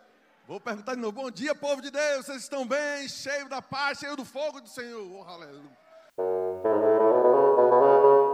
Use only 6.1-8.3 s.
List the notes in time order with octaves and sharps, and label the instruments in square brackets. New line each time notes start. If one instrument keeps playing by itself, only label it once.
[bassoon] F#2
A2
G#2
A2
A2
B2
B2
C#3
B2
B2
C#3
C#3